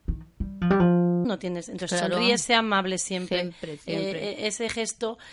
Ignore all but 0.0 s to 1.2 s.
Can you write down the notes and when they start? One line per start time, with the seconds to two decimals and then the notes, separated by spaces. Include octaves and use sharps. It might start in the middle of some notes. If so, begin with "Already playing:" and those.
0.08 D#3
0.40 G3
0.61 F3
0.70 G3
0.80 F3